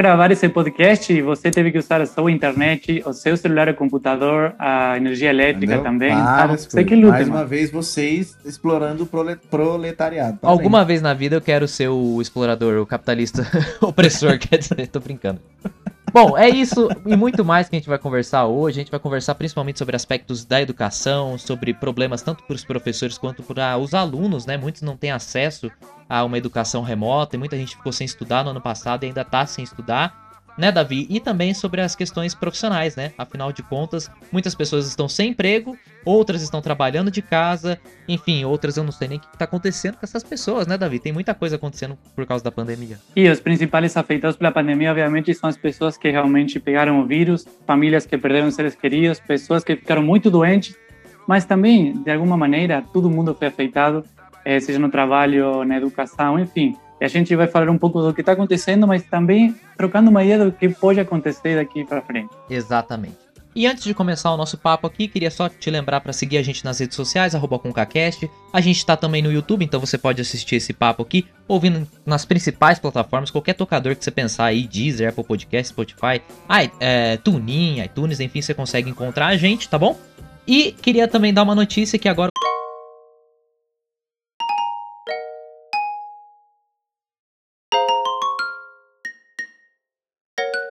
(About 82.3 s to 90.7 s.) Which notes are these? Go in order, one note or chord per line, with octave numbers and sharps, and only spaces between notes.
C6
A#4 D#5 F#5 C#6
A#5
G#5
A#5
A#4 D#5 F#5
G#5
G#4 C5 F5 A#5
A#5
C6
C#6
F6
A#6
A#6
A#4 C#5 F#5 A#6
F#6